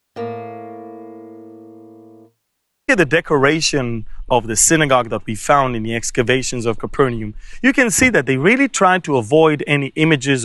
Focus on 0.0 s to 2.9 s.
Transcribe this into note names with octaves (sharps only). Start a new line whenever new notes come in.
A2 A#3